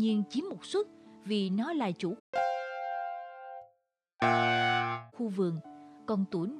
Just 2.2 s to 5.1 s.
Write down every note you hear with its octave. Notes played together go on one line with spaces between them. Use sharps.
C5 F5 G5
A#2 E5 F#5 G5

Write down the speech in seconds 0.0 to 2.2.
nhiên chiếm một suất vì nó là chủ